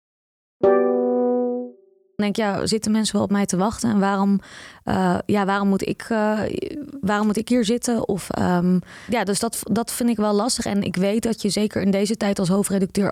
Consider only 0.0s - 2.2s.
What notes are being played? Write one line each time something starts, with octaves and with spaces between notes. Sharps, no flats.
B3 F#4 G4 D5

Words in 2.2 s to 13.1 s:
denk, ja, zitten mensen wel op mij te wachten? En waarom, uh, ja, waarom, moet, ik, uh, waarom moet ik hier zitten? Of um, ja, dus dat, dat vind ik wel lastig. En ik weet dat je zeker in deze tijd als hoofdredacteur